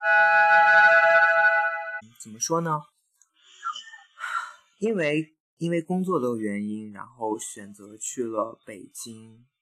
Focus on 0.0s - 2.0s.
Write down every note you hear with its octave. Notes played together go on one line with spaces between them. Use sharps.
E5 G#5 E6 F#6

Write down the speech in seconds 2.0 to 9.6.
怎么说呢？因为因为工作的原因，然后选择去了北京，